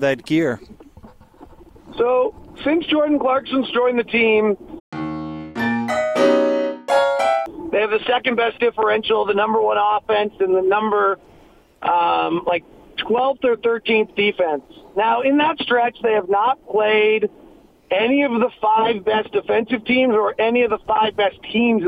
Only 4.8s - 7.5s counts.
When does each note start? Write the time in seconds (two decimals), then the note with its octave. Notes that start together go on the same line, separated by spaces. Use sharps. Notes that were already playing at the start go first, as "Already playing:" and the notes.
4.93 D#2
5.55 A#2 A#3 A6
5.88 D#5 F#5 B6
6.15 F#3 B3 C#4 D#4 G4
6.88 C#5 F5 G#5 A#5
7.19 E5 F#5 G5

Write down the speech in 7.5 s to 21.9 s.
they have the second best differential, the number one offense, and the number um, like 12th or 13th defense. Now, in that stretch, they have not played any of the five best defensive teams or any of the five best teams in